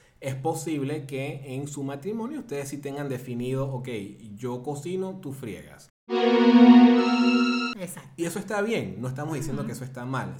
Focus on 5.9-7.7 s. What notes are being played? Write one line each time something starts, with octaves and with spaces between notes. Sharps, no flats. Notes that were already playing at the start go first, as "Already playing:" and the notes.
A#3 B3 F#4 A#4
E6 F6